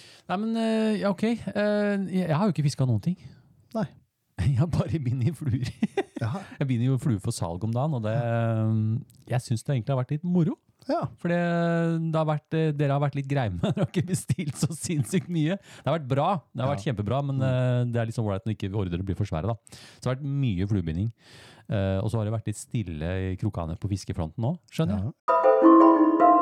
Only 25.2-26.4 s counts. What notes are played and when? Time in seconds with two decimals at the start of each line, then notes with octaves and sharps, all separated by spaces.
25.28 B4 E5 B5 D#6
25.43 A4 C5 E5 G5
25.62 C#4 E4 D#5 C6 C#6
25.80 G#4 D5 E5 G5 B5
25.96 D#4
26.20 D4 A#4 B4 E5 F5 C6